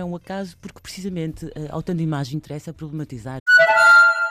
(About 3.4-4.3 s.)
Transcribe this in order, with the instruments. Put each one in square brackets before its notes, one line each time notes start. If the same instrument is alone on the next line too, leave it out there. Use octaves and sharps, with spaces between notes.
[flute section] F#6
E5
A5
F6